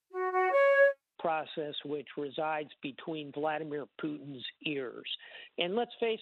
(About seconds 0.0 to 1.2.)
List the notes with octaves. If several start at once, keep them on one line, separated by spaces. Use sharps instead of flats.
F#4
F#4
C#5